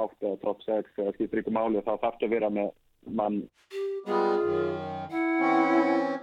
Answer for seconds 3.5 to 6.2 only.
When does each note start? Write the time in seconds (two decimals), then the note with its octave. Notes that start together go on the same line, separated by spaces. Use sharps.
3.72 G4
4.06 G3 G#3 B3 F4 G#4
4.42 F#2 D#3
5.11 E4 F#5
5.40 E3 C4 C#4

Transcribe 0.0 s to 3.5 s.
átt eða topp sex eða skiptir ykkur máli þá þarf að vera með mann